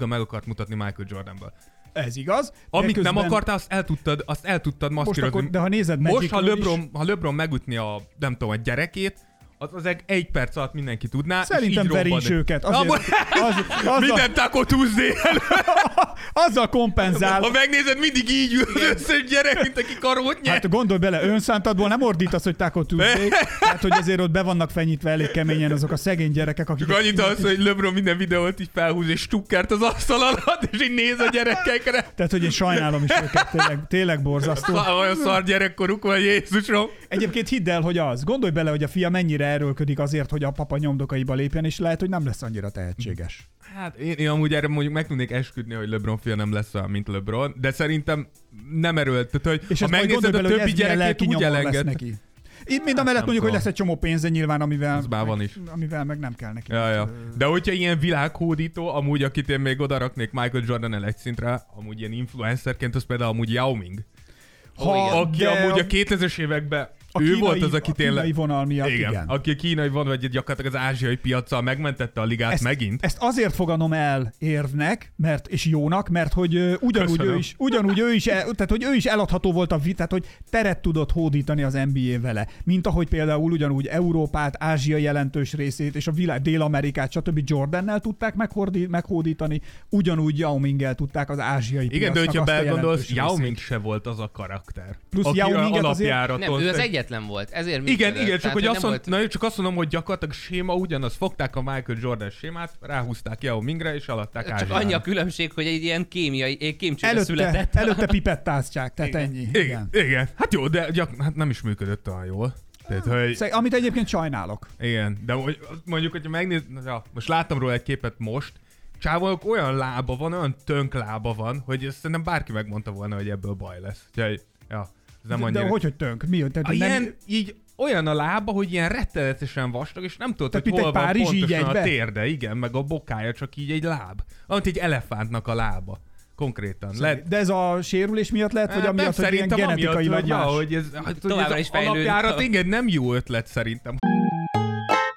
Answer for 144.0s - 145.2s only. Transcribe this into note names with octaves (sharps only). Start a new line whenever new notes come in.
F3 G3 A#3 G5 G#5
E3
A2 G#4 G5 G#5
G#4 A4 C5 E6 A#6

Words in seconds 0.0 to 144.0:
meg akart mutatni Michael Jordanból. Ez igaz. Amit nem közben- akartál, azt el tudtad, azt el tudtad Most maszkírozni. akkor, de ha nézed Most, ha Magicről is- LeBron, ha LeBron megütni a, nem tudom, a gyerekét, az, az egy, egy perc alatt mindenki tudná. Szerintem robban. őket. Azért, az, azzal, Minden Taco Tuesday azzal kompenzál. Ha megnézed, mindig így ül az összes gyerek, mint aki karót nyer. Hát gondolj bele, önszántadból nem ordítasz, hogy Taco Tuesday, tehát hogy azért ott be vannak fenyítve elég keményen azok a szegény gyerekek, akik... Csak annyit az, hogy LeBron minden videót így felhúz és stukkert az asztal alatt, és így néz a gyerekekre. Tehát, hogy én sajnálom is őket, tényleg, tényleg borzasztó. Olyan szar gyerekkoruk van, Jézusom. Egyébként hidd el, hogy az. Gondolj bele, hogy a fia mennyire erőlködik azért, hogy a papa nyomdokaiba lépjen, és lehet, hogy nem lesz annyira tehetséges. Hát én, én amúgy erre mondjuk meg tudnék esküdni, hogy LeBron fia nem lesz olyan, mint LeBron, de szerintem nem erőlt. Tehát, hogy És ha majd megnézed a bele, többi ez gyerekét úgy elenged. neki. Itt mind a mellett nem mondjuk, hogy lesz egy csomó pénze nyilván, amivel, már van is. amivel meg nem kell neki. Ja, ja. De hogyha ilyen világhódító, amúgy akit én még odaraknék Michael jordan egy szintre, amúgy ilyen influencerként, az például amúgy Yao Ming. Ha, Aki de amúgy a a- 2000-es években a ő kínai, volt az, aki a kínai tényleg... vonal miatt, igen. igen, aki a kínai van, vagy gyakorlatilag az ázsiai piaccal megmentette a ligát ezt, megint. Ezt azért foganom el érvnek, mert, és jónak, mert hogy ö, ugyanúgy Köszönöm. ő is, ugyanúgy ő is, el, tehát hogy ő is eladható volt a vit, tehát hogy teret tudott hódítani az NBA vele, mint ahogy például ugyanúgy Európát, Ázsia jelentős részét és a világ, Dél-Amerikát, stb. Jordannel tudták meghordi, meghódítani, ugyanúgy Yao Ming-el tudták az ázsiai Igen, de hogyha belegondolsz, Yao. Ming se volt az a karakter. Plusz Yao a Minget azért- alapjáraton Nem, ő az szeg- egyetlen volt, ezért Igen, működött. igen, csak, Tehát, hogy azt mond, volt... na, csak azt mondom, hogy gyakorlatilag séma ugyanaz. Fogták a Michael Jordan sémát, ráhúzták Yao Mingre, és eladták Csak Ázsiára. annyi a különbség, hogy egy ilyen kémiai, egy kémcsőre Előtte, született. előtte pipettázták, tehát ennyi. Igen, Igen. igen. Hát jó, de gyak, hát nem is működött olyan jól. Tehát, hogy... Szeg- Amit egyébként sajnálok. Igen, de mondjuk, hogyha megnéz, ja, most láttam róla egy képet most, Csávónak olyan lába van, olyan tönk lába van, hogy ezt szerintem bárki megmondta volna, hogy ebből baj lesz. Úgyhogy, ja, nem de, annyira... de hogy, hogy tönk? Mi? Tehát, a nem, ilyen, így olyan a lába, hogy ilyen rettenetesen vastag, és nem tudod, Tehát hogy hol van pontosan a térde, igen, meg a bokája, csak így egy láb. Amit egy elefántnak a lába. Konkrétan. Lehet, De ez a sérülés miatt lehet, vagy Hát amiatt, hogy ilyen szerintem genetikailag amiatt, hogy, más? hogy ez, hát, hogy Továbbra is fejlődik. alapjárat, igen, nem jó ötlet szerintem.